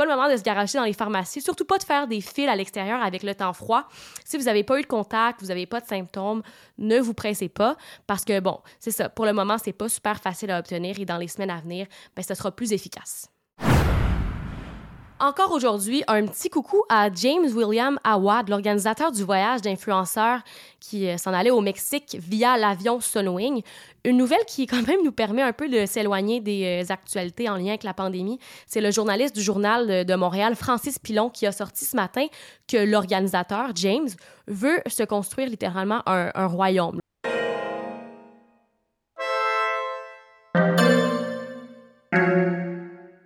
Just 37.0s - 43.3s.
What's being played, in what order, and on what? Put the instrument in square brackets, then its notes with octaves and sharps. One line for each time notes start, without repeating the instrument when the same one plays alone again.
[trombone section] A2 G#3 A#3 [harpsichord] C#3 E3 [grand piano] A#4 C5 A#6
[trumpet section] A4 C5 [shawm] E5
[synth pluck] F3 D#4 G4
B2 A#3 C5 D5 A6 C#7
F3 F#3 C#5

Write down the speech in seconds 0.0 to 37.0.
le moment de se garocher dans les pharmacies, surtout pas de faire des fils à l'extérieur avec le temps froid. Si vous n'avez pas eu de contact, vous n'avez pas de symptômes, ne vous pressez pas parce que bon, c'est ça. Pour le moment, c'est pas super facile à obtenir et dans les semaines à venir, ben, ce sera plus efficace. Encore aujourd'hui, un petit coucou à James William Awad, l'organisateur du voyage d'influenceurs qui euh, s'en allait au Mexique via l'avion Sunwing. Une nouvelle qui quand même nous permet un peu de s'éloigner des euh, actualités en lien avec la pandémie. C'est le journaliste du journal de Montréal, Francis Pilon, qui a sorti ce matin que l'organisateur, James, veut se construire littéralement un, royaume,